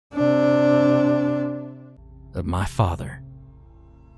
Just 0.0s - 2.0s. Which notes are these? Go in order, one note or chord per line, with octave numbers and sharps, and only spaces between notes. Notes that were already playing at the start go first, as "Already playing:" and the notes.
C3 D4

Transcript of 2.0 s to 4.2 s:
of my father.